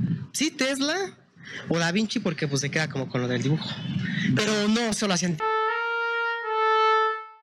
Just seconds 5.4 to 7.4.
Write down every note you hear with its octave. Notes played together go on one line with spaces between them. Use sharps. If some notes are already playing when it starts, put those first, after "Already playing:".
Already playing: A4
A#4
A4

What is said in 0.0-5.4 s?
Sí, Tesla o Da Vinci, porque pues se queda como con lo del dibujo. Pero no solo hacían.